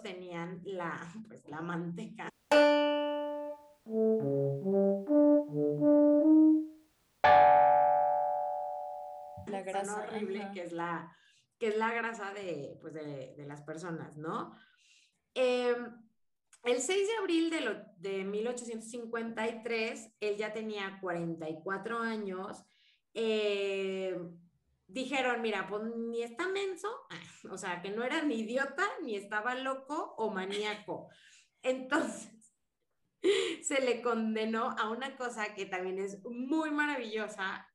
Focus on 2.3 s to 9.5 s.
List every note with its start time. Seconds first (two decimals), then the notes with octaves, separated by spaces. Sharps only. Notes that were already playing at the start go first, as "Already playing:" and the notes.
2.51 D4
3.89 A3
4.21 C#3
4.64 G3
5.09 D4
5.51 D3
5.80 D4
6.22 D#4
7.24 D5 F#5 G#5 A5